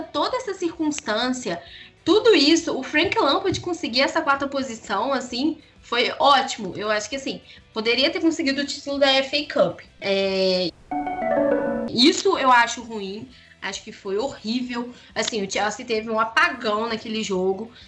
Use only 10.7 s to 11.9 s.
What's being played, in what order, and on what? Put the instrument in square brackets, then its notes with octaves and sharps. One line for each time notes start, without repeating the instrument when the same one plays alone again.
[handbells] D4 F#5
F#4 F#5
A#3 E5
D5
D4 C#5
D4 B4
A#3